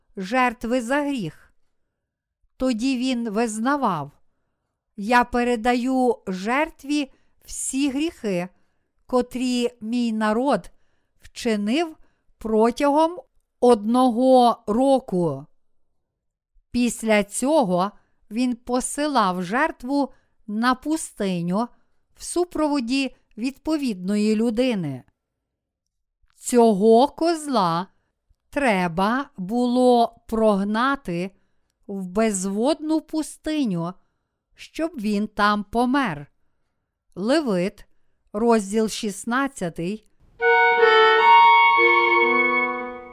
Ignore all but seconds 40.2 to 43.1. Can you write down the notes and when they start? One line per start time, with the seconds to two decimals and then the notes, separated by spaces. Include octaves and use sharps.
40.42 A#4 F#5
40.79 F#4 A4
41.20 A#5 C#6
41.77 F4 A#4
42.22 B3